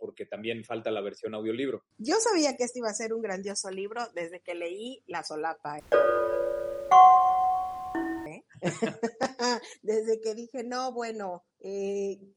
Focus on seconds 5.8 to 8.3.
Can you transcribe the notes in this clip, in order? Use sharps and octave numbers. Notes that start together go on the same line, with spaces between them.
F4 A4 B4 C#5 D5
F#5 C6 C#6
E4